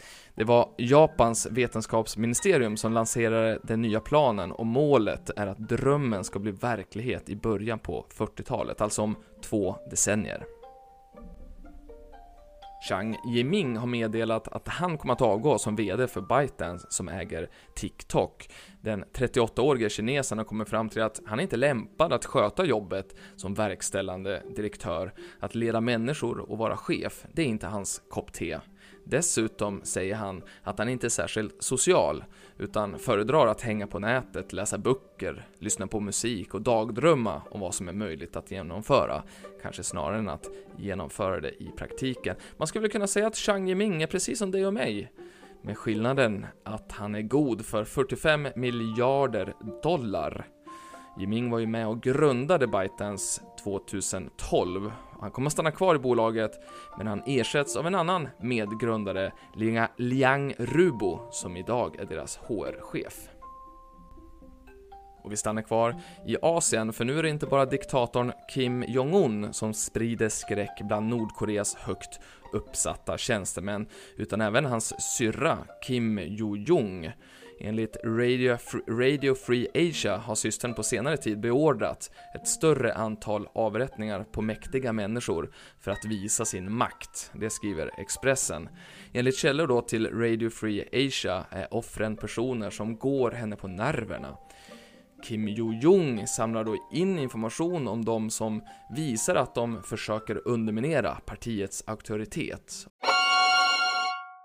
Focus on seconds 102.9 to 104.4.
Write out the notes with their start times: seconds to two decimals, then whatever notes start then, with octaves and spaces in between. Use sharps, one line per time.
103.05 F#5 C#6 F6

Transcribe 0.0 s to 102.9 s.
Det var Japans vetenskapsministerium som lanserade den nya planen och målet är att drömmen ska bli verklighet i början på 40-talet, alltså om två decennier. Chang Yiming har meddelat att han kommer att avgå som VD för ByteDance som äger TikTok. Den 38-årige kinesen har kommit fram till att han inte är lämpad att sköta jobbet som verkställande direktör. Att leda människor och vara chef, det är inte hans kopp te. Dessutom säger han att han inte är särskilt social, utan föredrar att hänga på nätet, läsa böcker, lyssna på musik och dagdrömma om vad som är möjligt att genomföra, kanske snarare än att genomföra det i praktiken. Man skulle kunna säga att Chang Yiming är precis som dig och mig, med skillnaden att han är god för 45 miljarder dollar. Yiming var ju med och grundade ByteDance 2012 han kommer stanna kvar i bolaget, men han ersätts av en annan medgrundare, Liang Rubo, som idag är deras HR-chef. Och vi stannar kvar i Asien, för nu är det inte bara diktatorn Kim Jong-Un som sprider skräck bland Nordkoreas högt uppsatta tjänstemän, utan även hans syrra Kim Jo-Jong Enligt Radio, Radio Free Asia har systern på senare tid beordrat ett större antal avrättningar på mäktiga människor för att visa sin makt, det skriver Expressen. Enligt källor då till Radio Free Asia är offren personer som går henne på nerverna. Kim Jo-Jong samlar då in information om de som visar att de försöker underminera partiets auktoritet